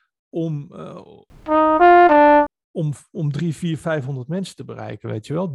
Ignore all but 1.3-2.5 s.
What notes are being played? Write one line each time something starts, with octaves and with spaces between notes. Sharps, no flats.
D#4
F4
D4